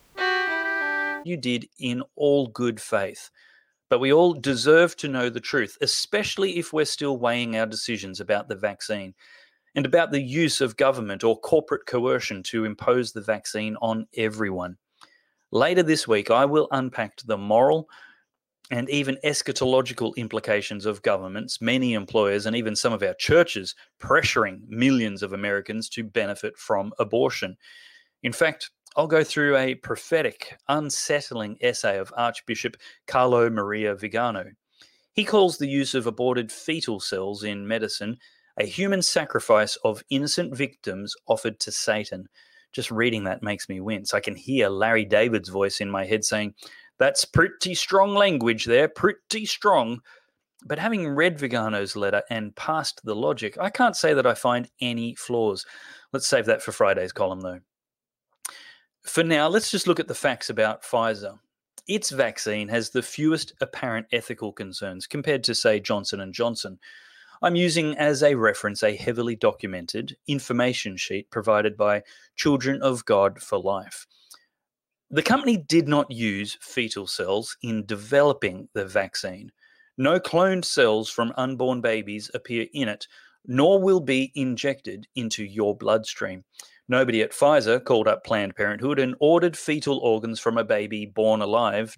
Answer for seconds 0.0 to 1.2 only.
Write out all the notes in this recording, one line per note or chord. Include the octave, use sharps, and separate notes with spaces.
F#4 G4
E4
G4
D4